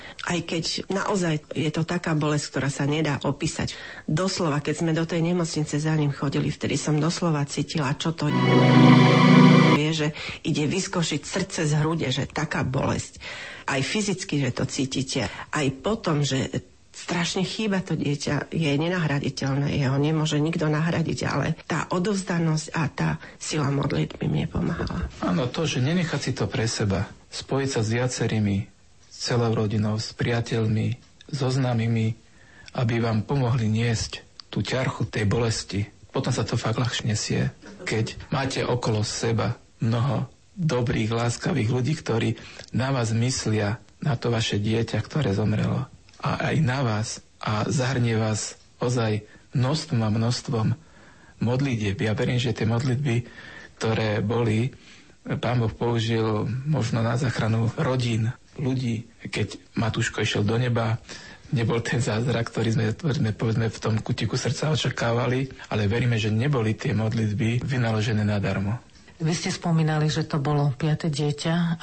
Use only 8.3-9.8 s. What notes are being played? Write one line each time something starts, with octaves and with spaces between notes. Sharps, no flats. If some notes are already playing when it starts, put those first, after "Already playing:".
Already playing: C3 D#3 F#3 B3 B5 C#6
C6 D6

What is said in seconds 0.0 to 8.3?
aj keď naozaj je to taká bolesť, ktorá sa nedá opísať. Doslova, keď sme do tej nemocnice za ním chodili, vtedy som doslova cítila, čo to